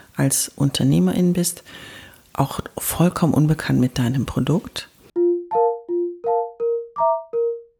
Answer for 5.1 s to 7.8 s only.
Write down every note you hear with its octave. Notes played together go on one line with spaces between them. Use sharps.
F4
A#4 F5 A5
F4
A#4 F5 A5
A#4
E5 A#5 D6
A#4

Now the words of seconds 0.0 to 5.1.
als Unternehmerin bist, auch vollkommen unbekannt mit deinem Produkt,